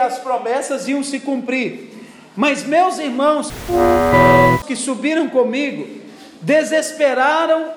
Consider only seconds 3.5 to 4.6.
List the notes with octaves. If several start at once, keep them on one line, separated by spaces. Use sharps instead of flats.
E2 F4
B2 E3 C#5 B5